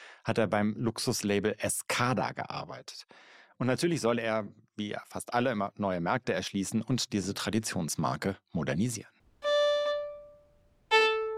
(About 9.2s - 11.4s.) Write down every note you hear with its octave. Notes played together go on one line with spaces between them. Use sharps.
D5
A4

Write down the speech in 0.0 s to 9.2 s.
hat er beim Luxuslabel Escada gearbeitet. Und natürlich soll er, wie fast alle, immer neue Märkte erschließen und diese Traditionsmarke modernisieren.